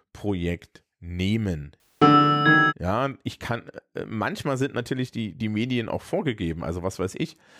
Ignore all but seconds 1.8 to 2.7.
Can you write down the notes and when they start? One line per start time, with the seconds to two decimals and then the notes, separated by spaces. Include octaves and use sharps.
2.01 D3 E6
2.46 D#3 G#6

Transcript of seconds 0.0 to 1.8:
Projekt nehmen.